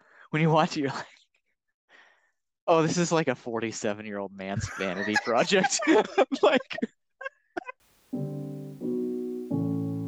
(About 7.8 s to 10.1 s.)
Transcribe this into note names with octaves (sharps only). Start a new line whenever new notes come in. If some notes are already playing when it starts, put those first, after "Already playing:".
D3 G3 C4
F#3 B3 D#4
A2 E3 A3 C#4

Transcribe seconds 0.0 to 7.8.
when you watch it, you're like, oh, this is like a 47 year old man's vanity project. like,